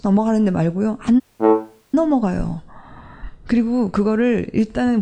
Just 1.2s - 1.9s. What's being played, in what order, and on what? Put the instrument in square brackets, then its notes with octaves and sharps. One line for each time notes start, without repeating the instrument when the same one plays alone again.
[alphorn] A2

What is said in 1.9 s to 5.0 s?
넘어가요. 그리고 그거를 일단은